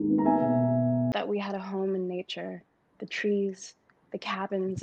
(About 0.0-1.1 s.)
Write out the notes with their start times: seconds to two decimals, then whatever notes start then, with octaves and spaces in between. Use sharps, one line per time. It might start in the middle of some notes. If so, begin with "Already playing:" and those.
Already playing: D#2 G#2 D#3 G#3
0.10 B3
0.18 A#5
0.25 B3 E5 G#5
0.41 B2